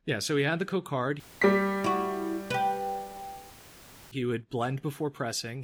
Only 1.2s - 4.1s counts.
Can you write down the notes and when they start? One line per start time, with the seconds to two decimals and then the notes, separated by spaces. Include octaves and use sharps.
1.41 G3 B6
1.84 E4 F#4
2.50 G4 B4